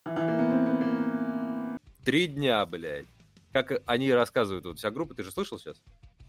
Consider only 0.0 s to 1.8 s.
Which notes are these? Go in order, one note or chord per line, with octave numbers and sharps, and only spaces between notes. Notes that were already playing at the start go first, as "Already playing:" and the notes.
E3
E3
A#3
B3
C4
B3
A#3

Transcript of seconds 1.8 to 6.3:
Три дня, блядь. Как они рассказывают, вот вся группа, ты же слышал сейчас?